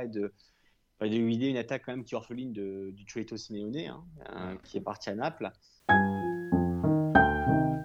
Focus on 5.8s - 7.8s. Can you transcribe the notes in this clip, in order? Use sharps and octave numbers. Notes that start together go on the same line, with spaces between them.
G2 G#5 G#6
F3
F2
D#3
D2 G5 G6
C3 D#3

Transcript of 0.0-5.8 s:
et de, de lui aider une attaque quand même qui est orpheline de, du Chueto Simeone, hein, euh, qui est parti à Naples,